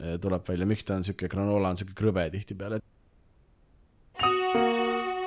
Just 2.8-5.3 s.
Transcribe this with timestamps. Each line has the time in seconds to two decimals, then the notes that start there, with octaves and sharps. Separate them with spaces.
4.19 F#4 D#6 F7
4.54 A#3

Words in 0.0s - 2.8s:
tuleb välja, miks ta on siuke, granoola on siuke krõbe tihtipeale,